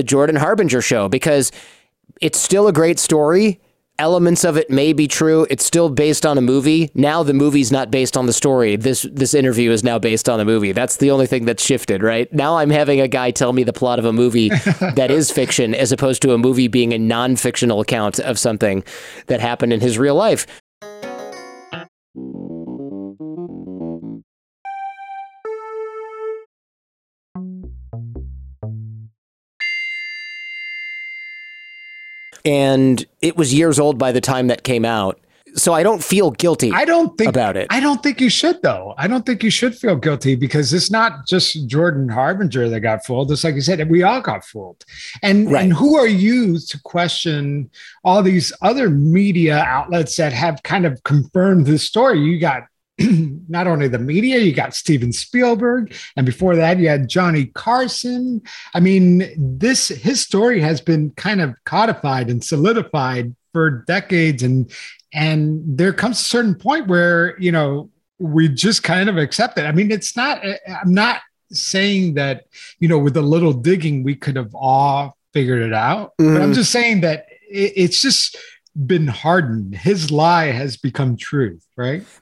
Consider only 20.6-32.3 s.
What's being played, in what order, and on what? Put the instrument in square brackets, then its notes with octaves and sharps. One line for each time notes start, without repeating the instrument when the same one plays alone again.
[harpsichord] G#3
[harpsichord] F#3 [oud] B3 C#4
[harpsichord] G#3
F4 F#4
[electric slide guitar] E3 F3
[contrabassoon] C2
F#1
E2
B1
C#3
G2
D#3
F3
F1
F#2
E2
A1
[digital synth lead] G5
A4
[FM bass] F#3
B1
A#2
C2
A2
[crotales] A6 C7 F7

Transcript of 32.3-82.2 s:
And it was years old by the time that came out so I don't feel guilty. I don't think about it. I don't think you should though. I don't think you should feel guilty because it's not just Jordan Harbinger that got fooled. It's like you said, we all got fooled. And right. and who are you to question all these other media outlets that have kind of confirmed this story? You got not only the media, you got Steven Spielberg, and before that, you had Johnny Carson. I mean, this his story has been kind of codified and solidified for decades, and and there comes a certain point where you know we just kind of accept it. I mean it's not i'm not saying that you know with a little digging we could have all figured it out. Mm. but i'm mm-hmm. just saying that it, it's just been hardened. His lie has become truth right?